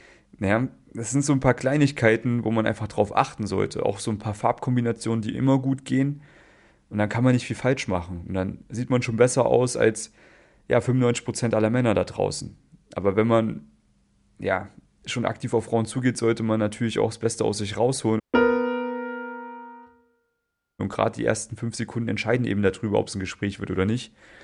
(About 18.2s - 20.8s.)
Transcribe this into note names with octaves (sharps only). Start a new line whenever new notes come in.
B3 A#4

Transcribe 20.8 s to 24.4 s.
Und gerade die ersten fünf Sekunden entscheiden eben darüber, ob es ein Gespräch wird oder nicht.